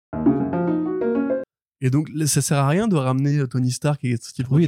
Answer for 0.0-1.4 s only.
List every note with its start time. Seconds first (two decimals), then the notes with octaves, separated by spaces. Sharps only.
0.13 D#2
0.26 C#3
0.40 F#2
0.53 F3
0.67 D#4
0.86 F#4
1.01 A#3
1.15 C#4
1.30 C5